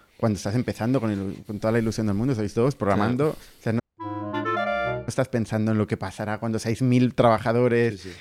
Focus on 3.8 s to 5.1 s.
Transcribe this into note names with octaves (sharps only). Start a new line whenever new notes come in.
G#2 E4
G#3
A2 D4 F4
F4 A4
G#3
D5 F5
C2 D5 F5
B2